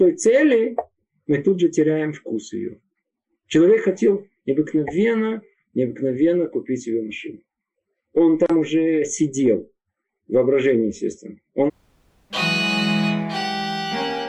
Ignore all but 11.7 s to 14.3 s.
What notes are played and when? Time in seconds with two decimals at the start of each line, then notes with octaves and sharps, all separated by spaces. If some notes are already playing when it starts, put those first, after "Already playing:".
12.32 E3 F#3 G#3 F#4 D#6
13.30 G4 F#5
13.91 A#3 C#4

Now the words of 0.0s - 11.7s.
той цели, мы тут же теряем вкус ее. Человек хотел необыкновенно, необыкновенно купить себе машину. Он там уже сидел, воображение, естественно. Он